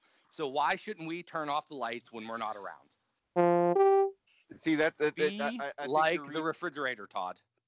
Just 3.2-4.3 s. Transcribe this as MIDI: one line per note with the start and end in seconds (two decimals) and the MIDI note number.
3.37 3.74 53
3.76 4.05 67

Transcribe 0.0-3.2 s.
so why shouldn't we turn off the lights when we're not around?